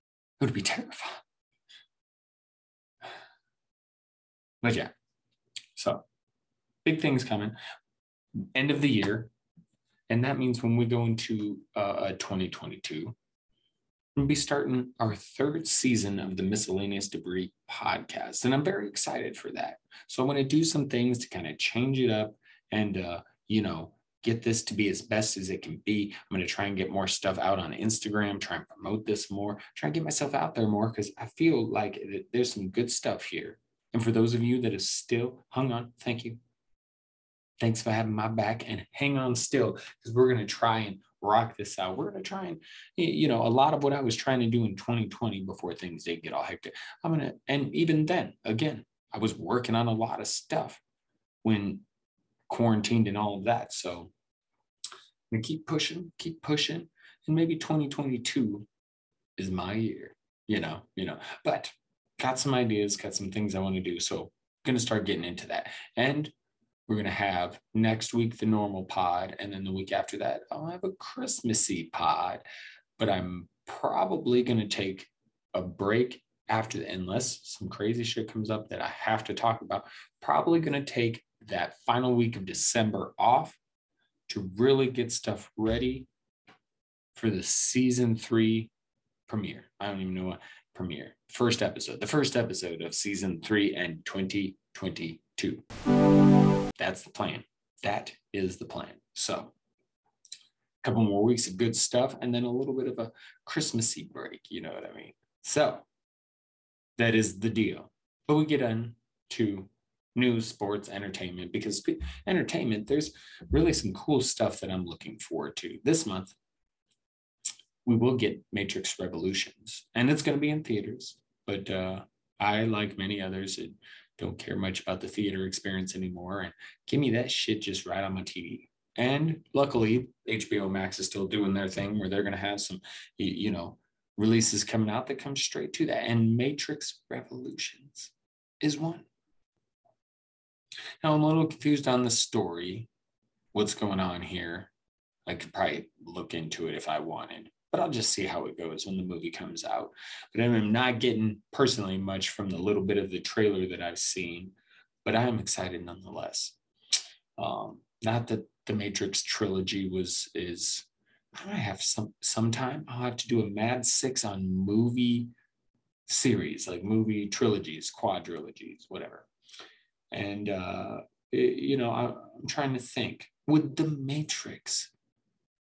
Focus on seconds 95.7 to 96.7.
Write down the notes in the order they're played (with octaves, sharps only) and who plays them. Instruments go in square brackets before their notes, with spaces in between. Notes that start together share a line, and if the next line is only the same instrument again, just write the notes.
[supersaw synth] D3 G3 B3 D4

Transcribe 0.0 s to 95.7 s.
it would be terrifying. But yeah, so big things coming. End of the year. And that means when we go into uh, 2022, We'll be starting our third season of the Miscellaneous Debris podcast, and I'm very excited for that. So I'm going to do some things to kind of change it up and, uh, you know, get this to be as best as it can be. I'm going to try and get more stuff out on Instagram, try and promote this more, try and get myself out there more because I feel like there's some good stuff here. And for those of you that have still hung on, thank you. Thanks for having my back and hang on still because we're going to try and rock this out. We're going to try and, you know, a lot of what I was trying to do in 2020 before things did get all hectic. I'm going to, and even then, again, I was working on a lot of stuff when quarantined and all of that. So I'm going to keep pushing, keep pushing. And maybe 2022 is my year, you know, you know, but got some ideas, got some things I want to do. So going to start getting into that. And we're going to have next week the normal pod. And then the week after that, I'll have a Christmassy pod. But I'm probably going to take a break after the, unless some crazy shit comes up that I have to talk about. Probably going to take that final week of December off to really get stuff ready for the season three premiere. I don't even know what premiere. First episode, the first episode of season three and 2022.